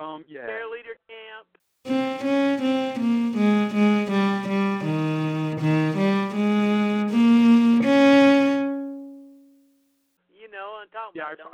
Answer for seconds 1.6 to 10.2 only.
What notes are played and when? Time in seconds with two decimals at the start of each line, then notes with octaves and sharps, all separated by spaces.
1.87 C4
2.24 C#4
2.63 C4
3.00 A#3
3.37 G#3
3.74 G#3
4.11 G3
4.49 G3
4.85 D#3
5.61 D#3
5.98 G3
6.35 G#3
7.10 A#3
7.84 C#4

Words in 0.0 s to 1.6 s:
Um. Yeah. Leader Camp.